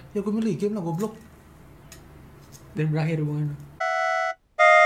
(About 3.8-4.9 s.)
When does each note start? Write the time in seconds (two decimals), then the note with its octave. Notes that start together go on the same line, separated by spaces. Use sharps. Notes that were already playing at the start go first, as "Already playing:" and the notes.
Already playing: E5 F#5
4.59 D#5 F5